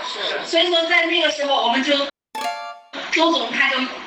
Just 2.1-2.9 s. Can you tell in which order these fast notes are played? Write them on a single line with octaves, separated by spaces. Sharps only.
A5 C#5 D5 F5